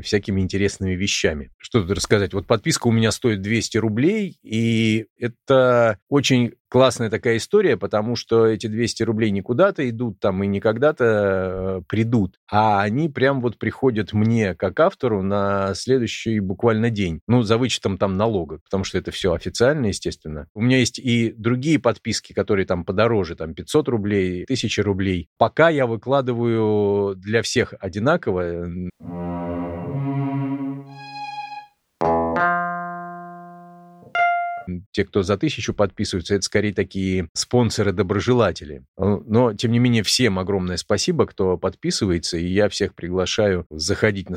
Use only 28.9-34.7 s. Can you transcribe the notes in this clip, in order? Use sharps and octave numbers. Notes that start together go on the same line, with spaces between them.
F2
C#3
G#5
E2
F3
F5